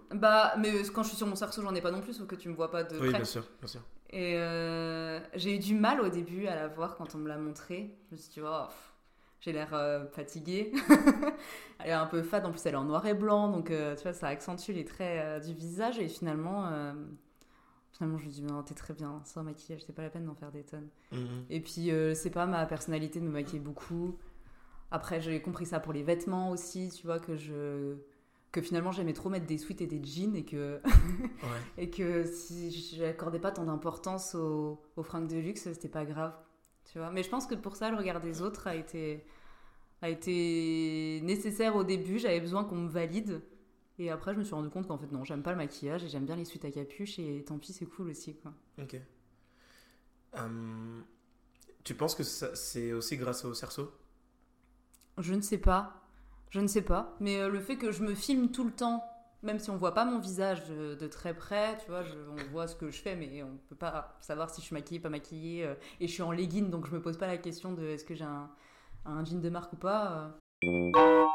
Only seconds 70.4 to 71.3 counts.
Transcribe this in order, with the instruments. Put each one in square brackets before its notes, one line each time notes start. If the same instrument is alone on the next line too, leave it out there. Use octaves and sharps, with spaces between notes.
[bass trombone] F2 [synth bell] D7
[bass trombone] D#4 [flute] B4 [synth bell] G5 A#5 C#6